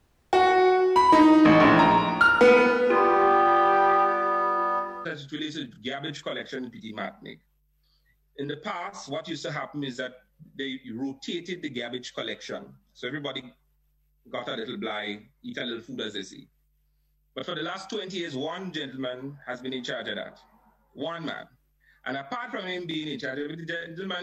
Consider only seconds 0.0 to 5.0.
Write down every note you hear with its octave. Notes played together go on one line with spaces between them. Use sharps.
F#4
B5
D#4
A1
A#1
A#5
F6
B3
G3 B3 F4 G4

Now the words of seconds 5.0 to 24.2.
as it relates to garbage collection in Martinique. In the past, what used to happen is that they rotated the garbage collection. So everybody got a little blind, eat a little food as they see. But for the last 20 years, one gentleman has been in charge of that. One man. And apart from him being in charge, the gentleman